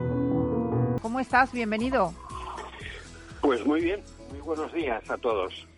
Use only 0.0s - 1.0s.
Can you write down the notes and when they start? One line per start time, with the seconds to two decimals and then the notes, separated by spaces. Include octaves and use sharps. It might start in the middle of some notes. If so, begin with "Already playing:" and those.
Already playing: E2 B2 B4
0.11 C#4
0.31 E2
0.52 A#3
0.72 B2